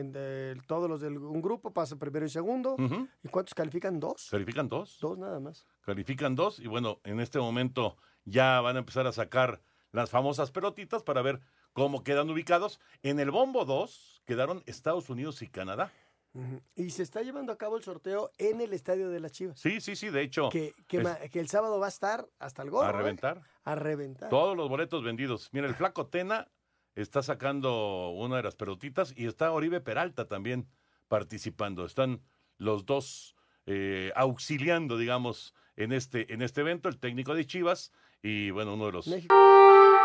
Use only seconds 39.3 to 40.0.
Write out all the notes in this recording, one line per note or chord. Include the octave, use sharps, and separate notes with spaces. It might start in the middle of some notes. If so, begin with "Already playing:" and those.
Already playing: G4 A#4
A4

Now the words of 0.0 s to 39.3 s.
todos los de un grupo, pasa primero y segundo. ¿Y cuántos califican? ¿Dos? Califican dos. Dos nada más. Califican dos y bueno, en este momento ya van a empezar a sacar las famosas pelotitas para ver cómo quedan ubicados. En el bombo 2 quedaron Estados Unidos y Canadá. Y se está llevando a cabo el sorteo en el estadio de las Chivas. Sí, sí, sí, de hecho. Que, que es ma- que el sábado va a estar hasta el gorro. a ¿eh? reventar. A reventar. Todos los boletos vendidos. Mira, el flaco Tena está sacando una de las pelotitas y está Oribe Peralta también participando. Están los dos eh, auxiliando, digamos, en este, en este evento, el técnico de Chivas y, bueno, uno de los